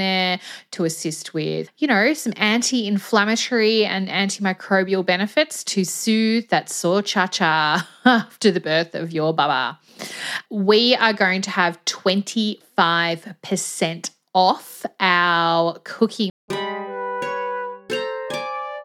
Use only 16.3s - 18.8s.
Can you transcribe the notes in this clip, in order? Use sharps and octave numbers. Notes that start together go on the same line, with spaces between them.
G3 G#3 B5
B4
C#5
A4 C5 A#5
D5 G#5 D6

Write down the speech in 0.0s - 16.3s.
there to assist with, you know, some anti inflammatory and antimicrobial benefits to soothe that sore cha cha after the birth of your baba. We are going to have 25% off our cookie